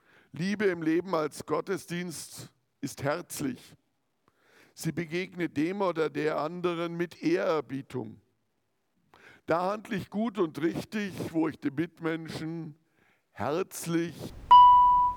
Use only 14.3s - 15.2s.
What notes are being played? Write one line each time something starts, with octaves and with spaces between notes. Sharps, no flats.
B5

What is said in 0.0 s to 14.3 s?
Liebe im Leben als Gottesdienst ist herzlich. Sie begegnet dem oder der anderen mit Ehrerbietung. Da handle ich gut und richtig, wo ich dem Mitmenschen herzlich